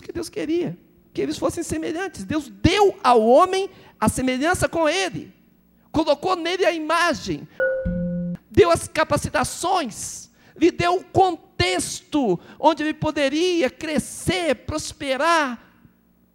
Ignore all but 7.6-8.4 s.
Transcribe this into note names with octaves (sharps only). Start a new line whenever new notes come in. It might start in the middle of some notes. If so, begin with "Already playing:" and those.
Already playing: C5
F3